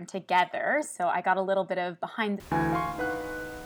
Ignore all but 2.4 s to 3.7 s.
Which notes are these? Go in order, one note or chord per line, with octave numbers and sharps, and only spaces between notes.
D2 E3 G#5
F5 G#5 C6 C#6
D#4 B4 F#5 F#6